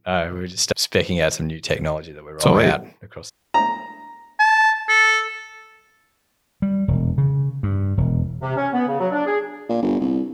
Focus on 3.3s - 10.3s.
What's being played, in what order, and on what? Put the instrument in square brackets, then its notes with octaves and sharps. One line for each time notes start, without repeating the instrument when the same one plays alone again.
[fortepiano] A#5
[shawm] A5
A4
[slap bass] G3
E1
C#3
G2
E1
[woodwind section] C3
C#4
B3
C#3
F#3
D4
G#4
[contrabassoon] A#2
G1
C2